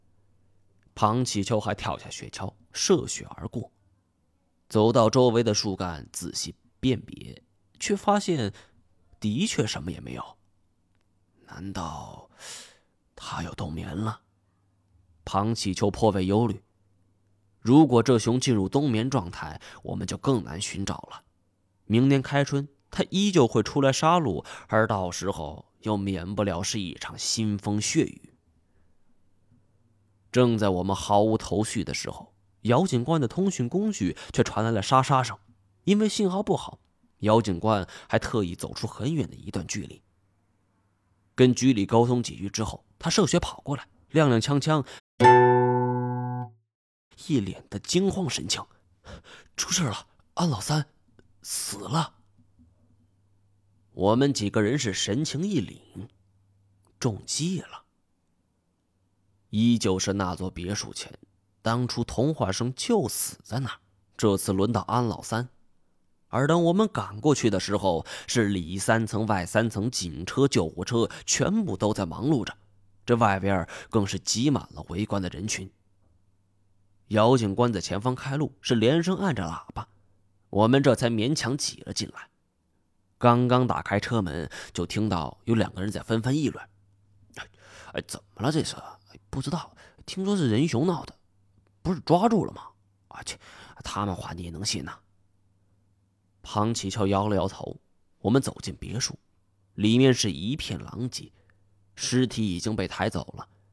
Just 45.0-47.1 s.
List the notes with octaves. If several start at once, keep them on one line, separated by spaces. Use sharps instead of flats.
B2 A5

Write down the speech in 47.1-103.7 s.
一脸的惊慌神情：“出事了，安老三死了。”我们几个人是神情一凛。中计了。依旧是那座别墅前，当初童话生就死在那儿。这次轮到安老三，而等我们赶过去的时候，是里三层外三层，警车、救护车全部都在忙碌着，这外边更是挤满了围观的人群。姚警官在前方开路，是连声按着喇叭，我们这才勉强挤了进来。刚刚打开车门，就听到有两个人在纷纷议论。哎，怎么了？这是不知道。听说是人熊闹的，不是抓住了吗？啊去，他们话你也能信呐？庞启乔摇了摇头。我们走进别墅，里面是一片狼藉，尸体已经被抬走了，